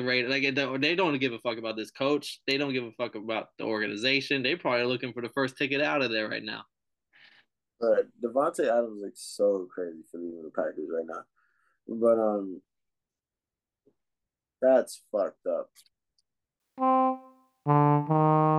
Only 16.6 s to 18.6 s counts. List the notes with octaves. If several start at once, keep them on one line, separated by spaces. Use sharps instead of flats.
C4
D3
D#3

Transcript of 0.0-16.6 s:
Raiders. Like, they don't give a fuck about this coach. They don't give a fuck about the organization. They probably looking for the first ticket out of there right now. But Davante Adams looks so crazy for the Packers right now. But um, that's fucked up.